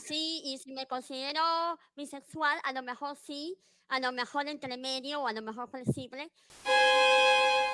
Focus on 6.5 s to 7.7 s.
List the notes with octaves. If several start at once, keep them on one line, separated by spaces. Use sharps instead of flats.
C5 G#5